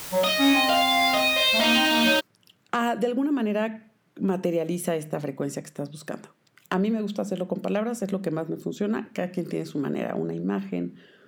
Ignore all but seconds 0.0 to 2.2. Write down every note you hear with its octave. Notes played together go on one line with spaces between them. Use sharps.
F#3
D#5
C#4
C4
F5
D#5
C5
A3
A#3 D#4
C4
A#3
F#3